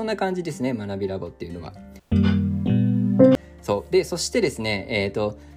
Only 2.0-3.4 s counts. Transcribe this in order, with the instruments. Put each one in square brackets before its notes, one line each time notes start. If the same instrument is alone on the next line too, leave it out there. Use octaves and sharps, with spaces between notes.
[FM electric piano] F#2 D#3 G3 A#3
A#2 G3 B3
[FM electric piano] C#3 [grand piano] C4 C5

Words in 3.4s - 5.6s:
そう。で、そしてですね、えっ、ー、と、